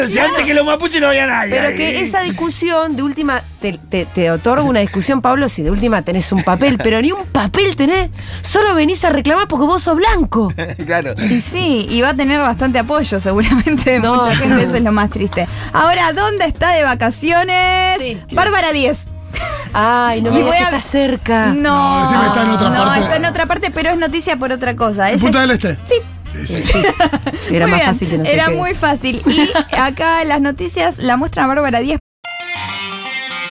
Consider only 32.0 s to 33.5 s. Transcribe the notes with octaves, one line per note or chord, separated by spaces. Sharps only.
F5
F4
F#2
G3
G4
C4
F3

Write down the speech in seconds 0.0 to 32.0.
Antes que los mapuches no había nadie. Pero ahí. que esa discusión, de última, te, te, te otorgo una discusión, Pablo, si de última tenés un papel, pero ni un papel tenés, solo venís a reclamar porque vos sos blanco. claro. Y sí, y va a tener bastante apoyo seguramente No, mucha gente, eso es lo más triste. Ahora, ¿dónde está de vacaciones? Sí. Bárbara 10. Ay, no Y me voy a- que está cerca. No, No, está en otra no, parte. está en otra parte, pero es noticia por otra cosa. ¿En Es Punta del Este? Sí. Sí, sí. Era Muy más bien, fácil que no sé Era qué. muy fácil. Y acá las noticias la muestra Bárbara 10.